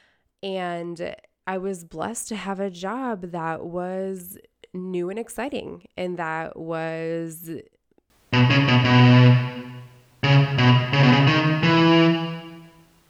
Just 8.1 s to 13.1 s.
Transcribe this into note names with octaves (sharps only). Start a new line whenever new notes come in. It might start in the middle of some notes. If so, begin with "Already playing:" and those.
B2
C#3
B2
B2
C#3
B2
C#3
B2
C#3
D#3
E3